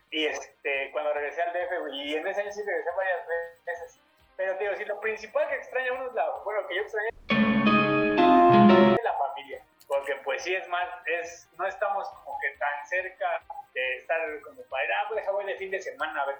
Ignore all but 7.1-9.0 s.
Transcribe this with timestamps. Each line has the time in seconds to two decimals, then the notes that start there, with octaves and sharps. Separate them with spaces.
7.30 C#2 A3 C#5
7.67 D#4 G#4 D#5
8.18 C4 F4 A5
8.49 C3 G#3
8.69 F#3 F4 A#4 E5